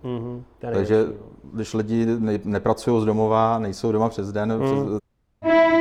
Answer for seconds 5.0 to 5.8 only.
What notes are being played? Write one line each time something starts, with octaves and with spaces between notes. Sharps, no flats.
E4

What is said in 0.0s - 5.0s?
Mm-hmm, Takže no. když lidi ne, nepracují z domova, nejsou doma přes den, mm.